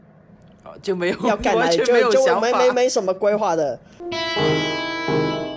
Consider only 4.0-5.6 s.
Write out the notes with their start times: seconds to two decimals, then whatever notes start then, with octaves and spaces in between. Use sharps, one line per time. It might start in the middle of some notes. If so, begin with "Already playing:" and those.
Already playing: F4
4.12 E4
4.36 C3 D#3 G#3
5.08 C3 D#3 G#3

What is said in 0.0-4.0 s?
哦就没有 要盖哪完里就全没有就没没没什么规划的，